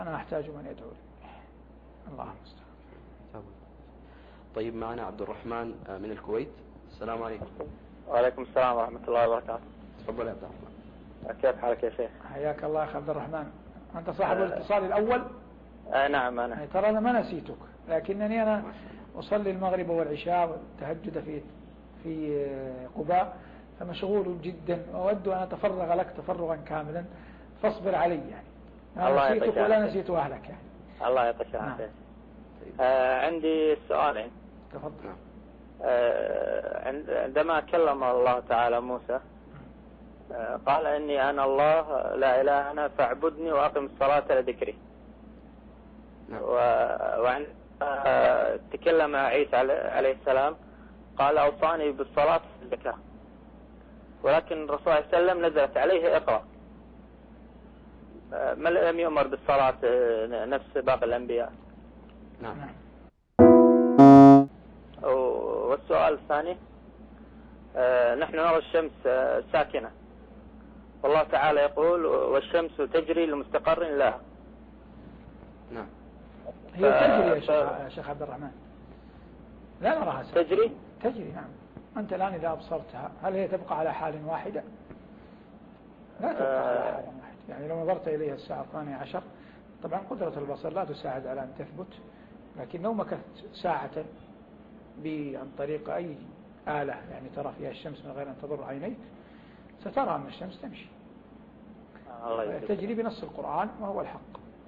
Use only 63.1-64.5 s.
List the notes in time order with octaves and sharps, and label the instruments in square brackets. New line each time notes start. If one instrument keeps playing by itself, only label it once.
[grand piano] B3 E4 F4
[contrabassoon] C#3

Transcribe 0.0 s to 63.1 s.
أنا أحتاج من يدعو لي. الله المستعان طيب معنا عبد الرحمن من الكويت. السلام عليكم. وعليكم السلام ورحمة الله وبركاته. تفضل يا عبد الرحمن. كيف حالك يا شيخ؟ حياك الله يا عبد الرحمن. أنت صاحب آه. الاتصال الأول؟ آه نعم أنا. يعني ترى أنا ما نسيتك لكنني أنا أصلي المغرب والعشاء والتهجد في في قباء فمشغول جدا وأود أن أتفرغ لك تفرغا كاملا فاصبر علي يعني. الله نسيتك ولا نسيت أهلك يعني. الله يعطيك العافية. نعم. آه عندي سؤالين تفضل. آه عندما كلم الله تعالى موسى آه قال إني أنا الله لا إله أنا فاعبدني وأقم الصلاة لذكري. نعم. وعند آه تكلم عيسى عليه السلام قال أوصاني بالصلاة والزكاة. ولكن الرسول صلى الله عليه وسلم نزلت عليه إقرأ. ما لم يؤمر بالصلاة نفس باقي الأنبياء. نعم.